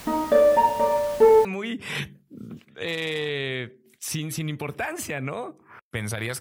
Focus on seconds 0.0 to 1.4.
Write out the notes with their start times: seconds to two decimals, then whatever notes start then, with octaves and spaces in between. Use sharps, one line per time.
0.07 D#4
0.32 D5
0.57 A#5
0.79 D5
1.20 A4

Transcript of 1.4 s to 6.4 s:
muy eh, sin, sin importancia, ¿no? Pensarías